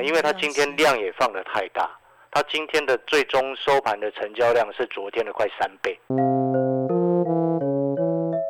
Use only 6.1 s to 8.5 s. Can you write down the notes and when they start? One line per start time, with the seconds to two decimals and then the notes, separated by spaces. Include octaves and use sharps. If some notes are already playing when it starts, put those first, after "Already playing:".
Already playing: C3
6.18 F5
6.54 C5
6.89 F3 A#4
7.25 E3 F5
7.61 C#3 C#5
7.97 E3 C#5
8.33 E5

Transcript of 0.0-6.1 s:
因为他今天量也放的太大，他今天的最终收盘的成交量是昨天的快三倍。